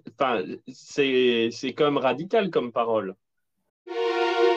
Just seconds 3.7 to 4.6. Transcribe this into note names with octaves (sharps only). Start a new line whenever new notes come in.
F4 F#4 A#4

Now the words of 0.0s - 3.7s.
enfin, c'est c'est comme radical comme parole.